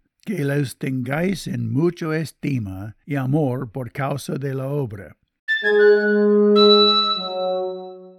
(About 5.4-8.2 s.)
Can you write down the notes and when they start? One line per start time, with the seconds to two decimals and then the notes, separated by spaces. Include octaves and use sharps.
5.48 A6
5.63 G#3 G#6
5.79 F#6
5.94 G#3
6.55 E6
7.17 F#3